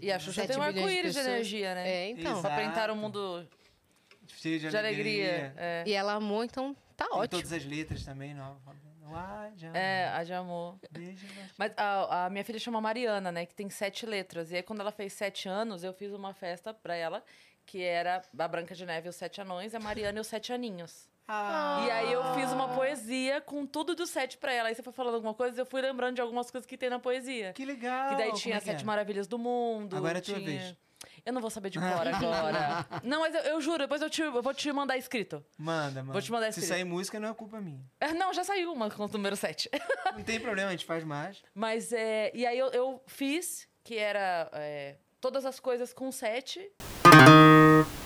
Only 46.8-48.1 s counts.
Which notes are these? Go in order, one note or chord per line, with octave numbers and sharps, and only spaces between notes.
F3
D#3
C3
D#3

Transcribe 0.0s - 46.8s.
E a notas- Xuxa Sete tem um de arco-íris de, pessoas. energia, né? É, então. Exato. Pra pintar o mundo cheio de, de alegria. É. E ela amou, então tá Tem ótimo. todas as letras também, não. Ah. É, a de amor. Beijo, mas- Mas a, a minha filha chama Mariana, né? Que tem sete letras. E aí, quando ela fez sete anos, eu fiz uma festa pra ela, que era a Branca de Neve e os Sete Anões, a Mariana e os Sete Aninhos. Ah, E aí eu fiz uma poesia com tudo do sete pra ela. Aí você foi falando alguma coisa, eu fui lembrando de algumas coisas que tem na poesia. que legal. Que daí Como tinha é que Sete é? Maravilhas do Mundo. Agora é tua tinha... vez. Eu não vou saber de cor agora. não, mas eu, eu juro, depois eu, te, eu vou te mandar escrito. Manda, manda. Vou te mandar Se escrito. sair música, não é culpa minha. É, Não, já saiu uma com o número 7. Não tem problema, a gente faz mais. Mas, é, e aí eu, eu fiz, que era é, todas as coisas com 7,